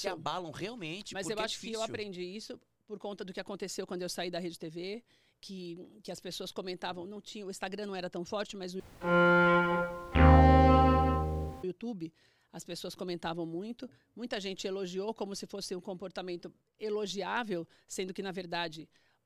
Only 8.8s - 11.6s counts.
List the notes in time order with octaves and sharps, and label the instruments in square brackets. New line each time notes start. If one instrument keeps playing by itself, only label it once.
[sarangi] F3
[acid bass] D#2 [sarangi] C4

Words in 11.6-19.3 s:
YouTube as pessoas comentavam muito. Muita gente elogiou como se fosse um comportamento elogiável, sendo que, na verdade,